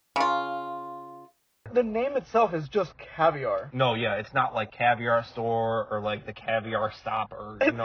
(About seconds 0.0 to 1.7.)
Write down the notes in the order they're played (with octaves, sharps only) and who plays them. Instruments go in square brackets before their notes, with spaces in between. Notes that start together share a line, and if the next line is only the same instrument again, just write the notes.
[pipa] C#3 F4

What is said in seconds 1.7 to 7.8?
the the name itself is just caviar. No, yeah, it's not like caviar store or like the caviar stop or you know